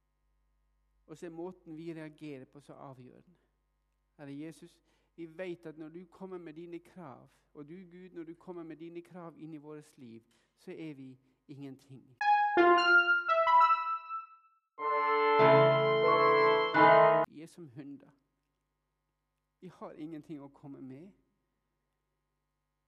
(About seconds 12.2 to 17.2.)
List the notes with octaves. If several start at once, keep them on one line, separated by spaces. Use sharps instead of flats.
G#5
F4
F6
E5
B5
E6
D3 D4 A4 C6
C#3 E3 A3
D4 E4 A4 B4 C#6
D#3 E3 A3 D#4 G#5 B5 F#6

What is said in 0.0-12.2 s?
Og så er måten vi reagerer på, så avgjørende. Herre Jesus, vi vet at når du kommer med dine krav, og du, Gud, når du kommer med dine krav inn i vårt liv, så er vi ingenting.